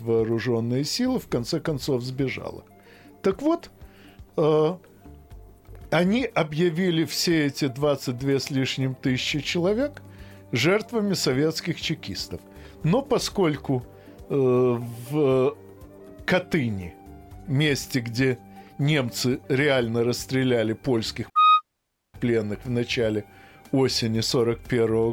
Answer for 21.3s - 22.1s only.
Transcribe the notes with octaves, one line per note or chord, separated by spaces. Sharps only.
D#6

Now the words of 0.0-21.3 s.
вооруженные силы, в конце концов сбежало. Так вот, э, они объявили все эти 22 с лишним тысячи человек жертвами советских чекистов. Но поскольку э, в Катыни, месте, где немцы реально расстреляли польских